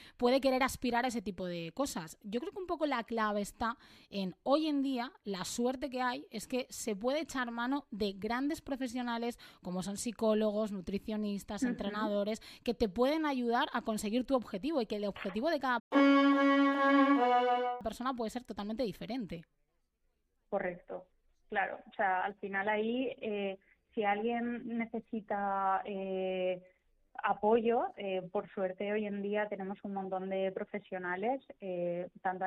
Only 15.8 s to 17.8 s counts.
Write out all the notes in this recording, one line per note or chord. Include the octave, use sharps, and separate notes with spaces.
C#4
C#4
C#4
B3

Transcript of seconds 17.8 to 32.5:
persona puede ser totalmente diferente. Correcto, claro. O sea, al final ahí, eh, si alguien necesita eh, apoyo, eh, por suerte hoy en día tenemos un montón de profesionales, eh, tanto a